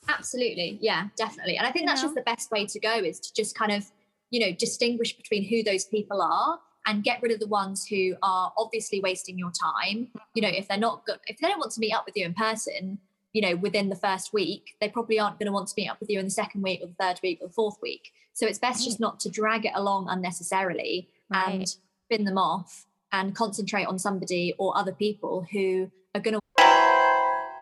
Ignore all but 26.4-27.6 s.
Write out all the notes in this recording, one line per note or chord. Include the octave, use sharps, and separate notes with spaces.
E3 F#3 C5 G5 A#5 B5 G#6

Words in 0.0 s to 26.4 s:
Oh, absolutely. Yeah, definitely. And I think you that's know? just the best way to go is to just kind of, you know, distinguish between who those people are and get rid of the ones who are obviously wasting your time. You know, if they're not good, if they don't want to meet up with you in person, you know, within the first week, they probably aren't going to want to meet up with you in the second week or the third week or the fourth week. So it's best right. just not to drag it along unnecessarily right. and spin them off and concentrate on somebody or other people who are going to